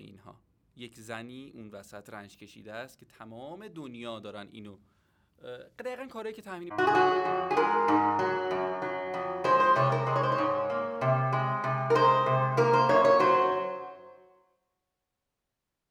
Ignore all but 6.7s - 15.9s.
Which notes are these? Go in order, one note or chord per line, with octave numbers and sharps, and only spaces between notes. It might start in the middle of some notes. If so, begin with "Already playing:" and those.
Already playing: G#2
F#4
G#4
F#3 F#4
F2
G#4
G#3 A#4
G#2
F#3
F#2
F#3
F2
G#3 C5
C5
C3 C#5
A#4
G#3
C#5
C5
C#5
G#2
A#3
C3
G#3
C3
A#4
G#3 C5
C3
A#3 A#4
C5
F#2 C#5
C#5
F#3 C5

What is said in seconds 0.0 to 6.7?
اینها. یک زنی اون وسط رنج کشیده است که تمام دنیا دارن اینو دقیقا کاری که تامین